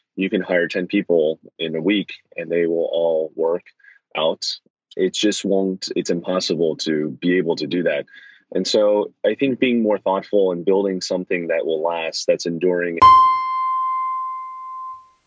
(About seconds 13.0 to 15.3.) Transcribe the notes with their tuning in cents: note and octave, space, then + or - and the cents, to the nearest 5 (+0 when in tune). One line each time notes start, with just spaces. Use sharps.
C6 -15